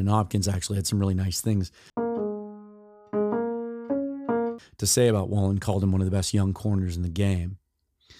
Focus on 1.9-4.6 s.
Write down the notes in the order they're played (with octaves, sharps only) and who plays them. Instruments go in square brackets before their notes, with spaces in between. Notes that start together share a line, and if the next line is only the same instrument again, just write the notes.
[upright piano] A#3
G#3
G#3
A#3
C#4
A#3